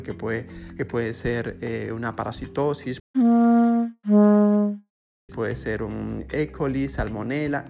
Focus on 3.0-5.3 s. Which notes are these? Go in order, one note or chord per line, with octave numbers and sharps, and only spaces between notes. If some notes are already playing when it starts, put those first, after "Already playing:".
C4
A#3
G#3